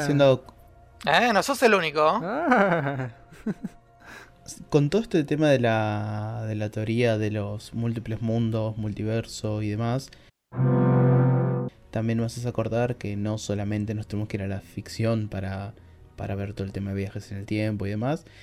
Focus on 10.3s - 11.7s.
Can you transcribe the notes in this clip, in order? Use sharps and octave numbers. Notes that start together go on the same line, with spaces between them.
C3 F3 G3 B3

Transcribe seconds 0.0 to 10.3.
haciendo? Eh, no sos el único. Ah. Con todo este tema de la, de la teoría de los múltiples mundos, multiverso y demás,